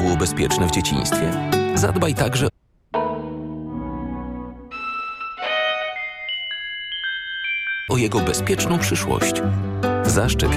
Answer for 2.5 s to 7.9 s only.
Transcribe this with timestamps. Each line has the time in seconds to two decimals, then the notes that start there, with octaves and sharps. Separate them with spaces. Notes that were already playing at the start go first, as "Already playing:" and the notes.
2.94 D#2 A3 A#4 B4
3.70 B1 B3 C#4
4.71 E6
5.37 D#5 F#5
5.96 C7
6.29 F#7
6.51 G#6
6.92 G7
7.04 G6
7.44 D7
7.67 G6